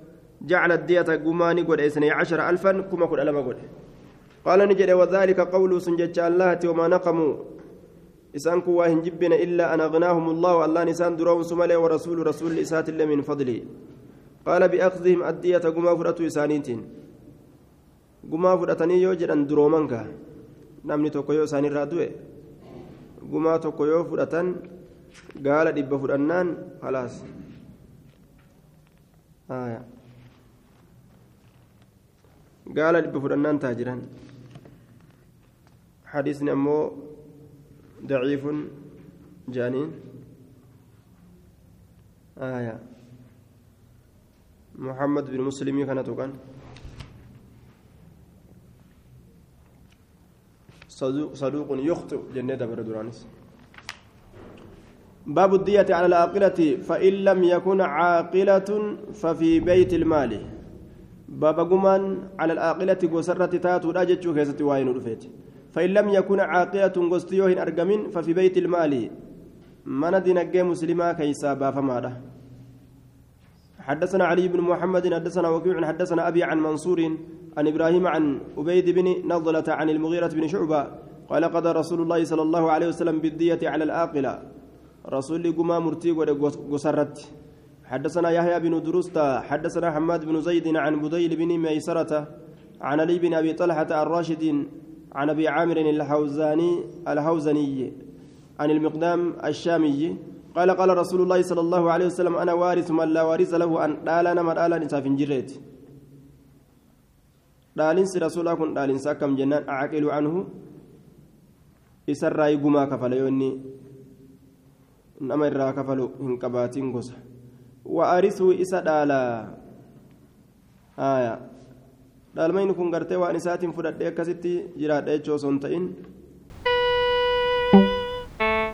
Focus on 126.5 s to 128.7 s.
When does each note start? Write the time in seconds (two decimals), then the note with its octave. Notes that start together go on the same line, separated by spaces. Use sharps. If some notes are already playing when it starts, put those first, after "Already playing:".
126.66 B4
127.73 G3
128.40 A3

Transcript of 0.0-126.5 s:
جعل الدية قماني قد اثني عشر ألفا كما قد ألم قد. قال نجد وذلك قول سنجج الله وما نقموا إسان كوا هنجبنا إلا أن أغناهم الله الله نسان درون سمالي ورسول رسول إسات الله من فضله قال بأخذهم الدية قما فرأتوا إسانيتين. قما فرأتني يوجد أن درومانك. نمني توكيو إساني رادوه. gumaa tokko yoo fudhatan gaala dhibba fudhannaan dhibba fudhannaan taa jiran حديثني أمو ضعيف جانين. آية. محمد بن مسلم كانت كان صدوق يخطئ جنة دبر درانس باب الدية على العاقلة فإن لم يكن عاقلة ففي بيت المال. باب قمان على العاقلة قسرة تاتو لا جتشو كيست واين رفيت. فإن لم يكن عاقلة قستيوهن أرقمين ففي بيت المال. من دينك مسلما كيسا بافماده حدثنا علي بن محمد حدثنا وكيع حدثنا أبي عن منصور عن إبراهيم عن أبيد بن نضلة عن المغيرة بن شعبة قال قضى رسول الله صلى الله عليه وسلم بالدية على الآقلة رسول قما مرتي قسرت حدثنا يحيى بن درستا حدثنا حماد بن زيد عن بديل بن ميسرة عن علي بن أبي طلحة الراشد عن أبي عامر الحوزاني الحوزني عن المقدام الشامي. قال قال رسول الله صلى الله عليه وسلم أنا وارث من لا وارث له أن دالا نما دالا نساف جريت dhaalinsi rasuulaa kun dhaalinsa akkam jennaan acaqilu anhu isarraa gumaa kafala yoonni nama irraa kafalu hin qabaatin gosa wa'arisuu isa dhaalaa haya dhaalmayni kun gartee waan isaatiin fudhadhee akkasitti jiraadha jechuu osoo hin ta'in